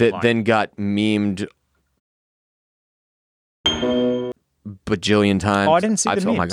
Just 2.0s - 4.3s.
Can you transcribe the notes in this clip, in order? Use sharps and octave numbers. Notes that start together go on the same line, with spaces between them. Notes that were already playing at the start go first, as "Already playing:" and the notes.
D#2 G7
B2